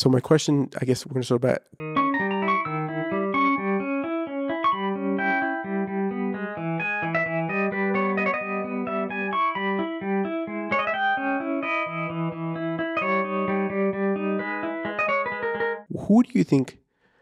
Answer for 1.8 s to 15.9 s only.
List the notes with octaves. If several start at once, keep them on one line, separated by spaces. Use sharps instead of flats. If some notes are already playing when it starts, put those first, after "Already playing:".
Already playing: D#3
C#4 C#6
A#5
G3
A#5
E4
C#6
D#3 E6
E4
G3
C#4 C#6
G3
C#4
E4
C#4
E4
C#6
G3 B5
C#4
E4 G5
E4
G3
G3
B3
G#3
E3
G#3 G#5
E3
E5
E3
G3 D#5
G3 B4
B3 C#5
B3 D#5
C#5
D#5
G3
B3
G3 E5
G3 G#5
E4 C#6
G3 B5
E4
G3
E4
G#3
G#3 C#5
D#5
E5
G#3 G5
C#4
E4
E4 D#5
E3
E3
E3
E4
E4
D#5
G3 C#5
D#4
G3
G3
G3
D#4
G#3 B4
E4
G#3
D#5
G#3 C#5
B4
G#3
A#4
G#3
A#4